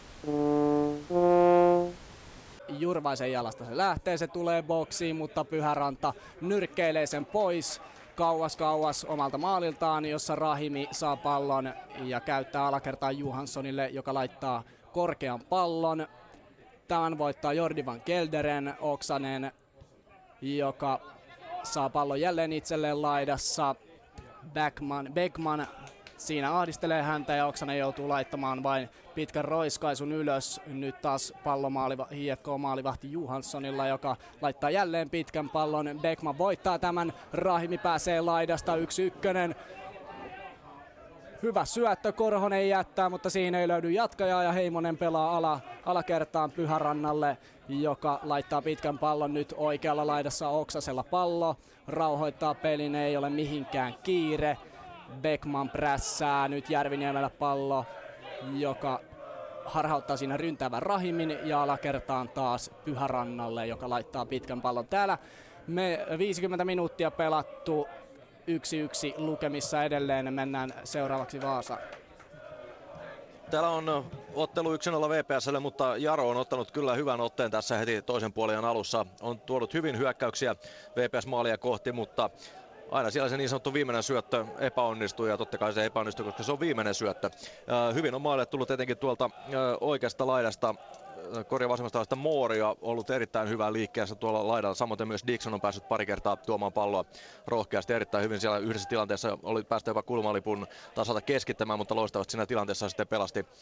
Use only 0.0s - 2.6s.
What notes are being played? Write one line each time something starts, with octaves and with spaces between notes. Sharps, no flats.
D3
F3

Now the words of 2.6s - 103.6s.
Jurvaisen jalasta se lähtee, se tulee boksiin, mutta Pyhäranta nyrkkeilee sen pois kauas kauas omalta maaliltaan, jossa Rahimi saa pallon ja käyttää alakertaa Johanssonille, joka laittaa korkean pallon. Tämän voittaa Jordi van Kelderen, Oksanen joka saa pallon jälleen itselleen laidassa. Beckman, Beckman siinä ahdistelee häntä ja Oksanen joutuu laittamaan vain pitkän roiskaisun ylös. Nyt taas pallomaaliva, IFK-maalivahti Johanssonilla, joka laittaa jälleen pitkän pallon. Beckman voittaa tämän, Rahimi pääsee laidasta yksi ykkönen. Hyvä syöttö, Korhonen jättää, mutta siinä ei löydy jatkajaa ja Heimonen pelaa ala, alakertaan Pyhärannalle, joka laittaa pitkän pallon nyt oikealla laidassa Oksasella pallo. Rauhoittaa pelin, ei ole mihinkään kiire. Beckman prässää nyt Järviniemellä pallo, joka harhauttaa siinä ryntäävän Rahimin ja alakertaan taas Pyhärannalle, joka laittaa pitkän pallon. Täällä me 50 minuuttia pelattu, yksi yksi lukemissa edelleen. Mennään seuraavaksi Vaasa. Täällä on ottelu 1-0 VPSlle, mutta Jaro on ottanut kyllä hyvän otteen tässä heti toisen puolen alussa. On tuonut hyvin hyökkäyksiä VPS-maalia kohti, mutta aina siellä se niin sanottu viimeinen syöttö epäonnistuu ja totta kai se epäonnistuu, koska se on viimeinen syöttö. Hyvin on maalle tullut etenkin tuolta oikeasta laidasta korja vasemmasta Mooria ollut erittäin hyvää liikkeessä tuolla laidalla. Samoin myös Dixon on päässyt pari kertaa tuomaan palloa rohkeasti erittäin hyvin. Siellä yhdessä tilanteessa oli päästä jopa kulmalipun tasolta keskittämään, mutta loistavasti siinä tilanteessa sitten pelasti